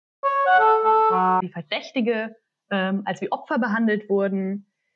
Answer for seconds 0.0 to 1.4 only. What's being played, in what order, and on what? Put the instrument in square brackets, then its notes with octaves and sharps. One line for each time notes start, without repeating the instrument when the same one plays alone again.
[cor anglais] C#5
F#5
A4
A4
F#3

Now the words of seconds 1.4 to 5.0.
wie Verdächtige ähm, als wie Opfer behandelt wurden.